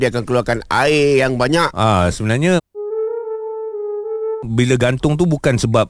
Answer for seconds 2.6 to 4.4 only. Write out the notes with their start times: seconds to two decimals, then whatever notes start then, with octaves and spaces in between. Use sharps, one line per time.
2.74 G#4
2.90 A4
3.07 A#4
3.23 A4
3.39 A4
3.72 G#4
4.03 A4
4.20 A4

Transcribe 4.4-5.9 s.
bila gantung tu bukan sebab